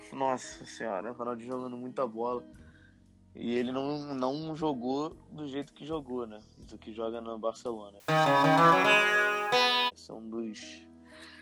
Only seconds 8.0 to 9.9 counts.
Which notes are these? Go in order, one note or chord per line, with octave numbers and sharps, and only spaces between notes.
D#3
C#3
D#3
E3
F#3
G#3
B3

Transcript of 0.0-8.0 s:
Nossa senhora, o Ronaldinho jogando muita bola. E ele não, não jogou do jeito que jogou, né? Do que joga no Barcelona.